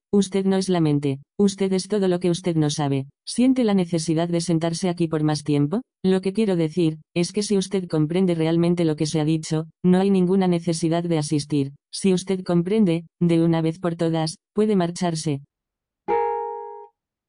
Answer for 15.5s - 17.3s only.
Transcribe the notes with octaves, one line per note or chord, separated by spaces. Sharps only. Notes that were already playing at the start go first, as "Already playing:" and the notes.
G#4 A#4